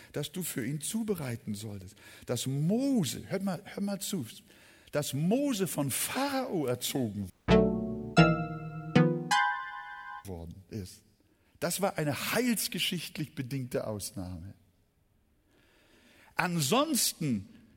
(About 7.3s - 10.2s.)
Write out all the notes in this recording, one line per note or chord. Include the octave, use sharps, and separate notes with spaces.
B1 A#2 D3 F#3 A3
A#1 D#3 E3 F5 E6
D#3 F3 B3
G#5 B5 C6 F#6 G6 A6